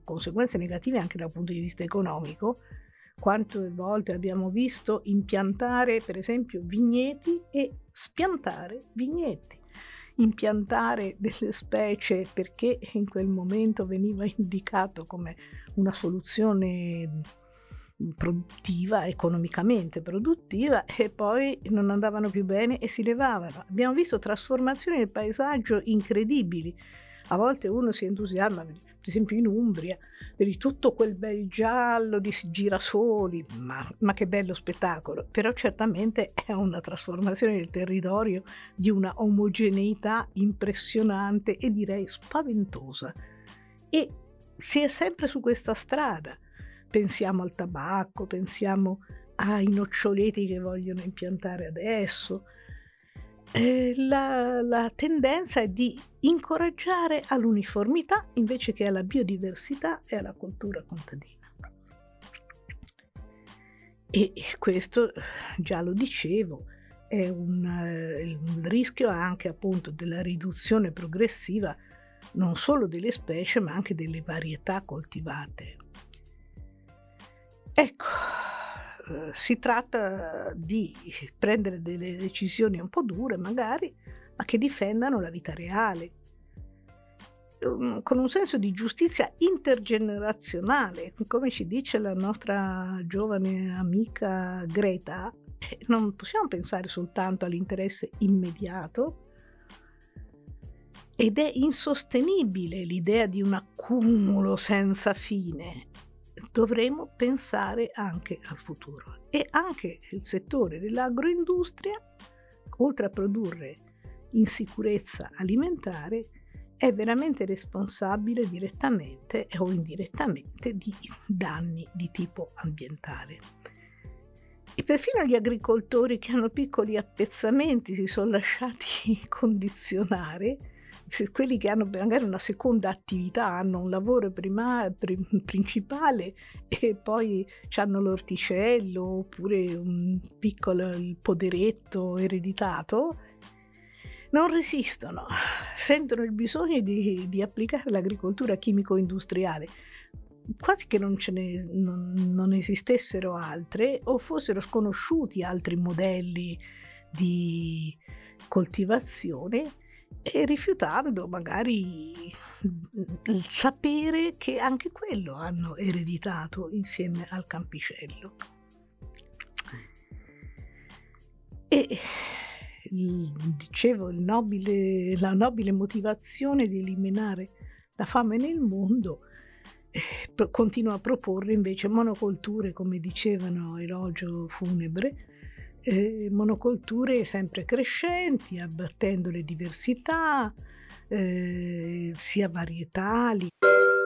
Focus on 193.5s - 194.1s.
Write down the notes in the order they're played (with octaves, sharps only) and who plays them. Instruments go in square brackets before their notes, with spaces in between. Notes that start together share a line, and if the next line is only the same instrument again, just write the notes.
[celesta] G4 B4 D5 F6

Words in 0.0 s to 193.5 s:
conseguenze negative anche dal punto di vista economico, quante volte abbiamo visto impiantare per esempio vigneti e spiantare vigneti, impiantare delle specie perché in quel momento veniva indicato come una soluzione produttiva, economicamente produttiva e poi non andavano più bene e si levavano. Abbiamo visto trasformazioni del paesaggio incredibili. A volte uno si entusiasma, per esempio in Umbria, vedi tutto quel bel giallo di girasoli, ma, ma che bello spettacolo, però certamente è una trasformazione del territorio di una omogeneità impressionante e direi spaventosa. E si è sempre su questa strada pensiamo al tabacco, pensiamo ai noccioleti che vogliono impiantare adesso. Eh, la, la, tendenza è di incoraggiare all'uniformità invece che alla biodiversità e alla cultura contadina. E questo, già lo dicevo, è un, un rischio anche appunto della riduzione progressiva non solo delle specie ma anche delle varietà coltivate. Ecco, eh, si tratta di prendere delle decisioni un po' dure magari, ma che difendano la vita reale. um, con un senso di giustizia intergenerazionale, come ci dice la nostra giovane amica Greta, eh, non possiamo pensare soltanto all'interesse immediato ed è insostenibile l'idea di un accumulo senza fine. Dovremo pensare anche al futuro e anche il settore dell'agroindustria, oltre a produrre insicurezza alimentare, è veramente responsabile direttamente o indirettamente di danni di tipo ambientale. E perfino gli agricoltori che hanno piccoli appezzamenti si sono lasciati condizionare, quelli che hanno magari una seconda attività, hanno un lavoro prima, principale e poi hanno l'orticello oppure un piccolo poderetto ereditato, non resistono, sentono il bisogno di, di applicare l'agricoltura chimico-industriale, quasi che non, ne, non, non, esistessero altre o fossero sconosciuti altri modelli di coltivazione e rifiutando magari il sapere che anche quello hanno ereditato insieme al campicello. E dicevo, nobile, la nobile motivazione di eliminare la fame nel mondo eh, continua a proporre invece monocolture, come dicevano elogio funebre, eh, monocolture sempre crescenti, abbattendo le diversità, eh, sia varietali